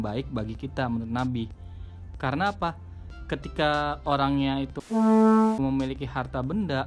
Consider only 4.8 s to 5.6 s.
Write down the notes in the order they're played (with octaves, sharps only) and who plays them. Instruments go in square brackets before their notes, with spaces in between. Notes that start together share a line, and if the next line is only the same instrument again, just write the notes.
[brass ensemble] A3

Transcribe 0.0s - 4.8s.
baik bagi kita menurut Nabi. Karena apa? Ketika orangnya itu